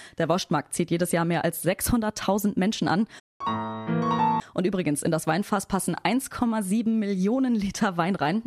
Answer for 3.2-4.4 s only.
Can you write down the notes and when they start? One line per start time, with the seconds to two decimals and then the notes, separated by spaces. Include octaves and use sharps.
3.40 C#6
3.46 A2 A#5
3.87 E3 A#3
4.02 C#6
4.11 A#5
4.19 A5